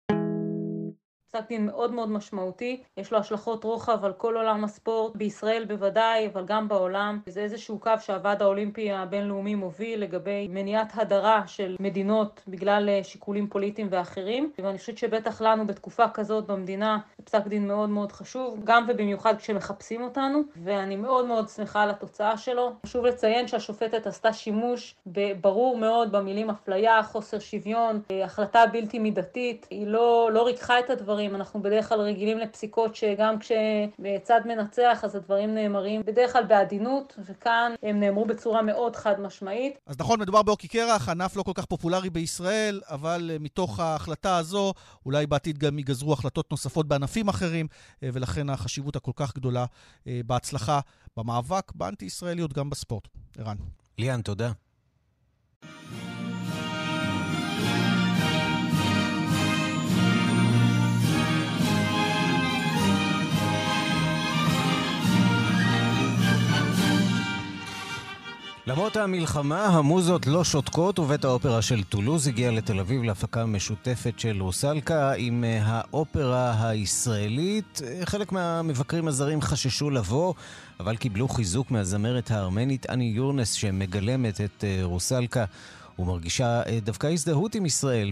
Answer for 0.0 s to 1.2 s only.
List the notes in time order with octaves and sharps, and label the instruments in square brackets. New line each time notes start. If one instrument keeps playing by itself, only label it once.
[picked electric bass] E3 G#3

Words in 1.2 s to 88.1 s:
פסק דין מאוד מאוד משמעותי, יש לו השלכות רוחב על כל עולם הספורט, בישראל בוודאי, אבל גם בעולם. זה איזשהו קו שהוועד האולימפי הבינלאומי מוביל לגבי מניעת הדרה של מדינות בגלל שיקולים פוליטיים ואחרים, ואני חושבת שבטח לנו בתקופה כזאת במדינה זה פסק דין מאוד מאוד חשוב, גם ובמיוחד כשמחפשים אותנו, ואני מאוד מאוד שמחה על התוצאה שלו. חשוב לציין שהשופטת עשתה שימוש ברור מאוד במילים אפליה, חוסר שוויון, החלטה בלתי מידתית, היא לא, לא ריככה את הדברים. אנחנו בדרך כלל רגילים לפסיקות שגם כשצד מנצח אז הדברים נאמרים בדרך כלל בעדינות, וכאן הם נאמרו בצורה מאוד חד משמעית. אז נכון, מדובר באוקי קרח, ענף לא כל כך פופולרי בישראל, אבל מתוך ההחלטה הזו, אולי בעתיד גם ייגזרו החלטות נוספות בענפים אחרים, ולכן החשיבות הכל כך גדולה בהצלחה במאבק באנטי-ישראליות גם בספורט. ערן. ליאן, תודה. למרות המלחמה, המוזות לא שותקות, ובית האופרה של טולוז הגיע לתל אביב להפקה משותפת של רוסלקה עם אה, האופרה הישראלית. חלק מהמבקרים הזרים חששו לבוא, אבל קיבלו חיזוק מהזמרת הארמנית אני יורנס שמגלמת את אה, רוסלקה ומרגישה אה, דווקא הזדהות עם ישראל.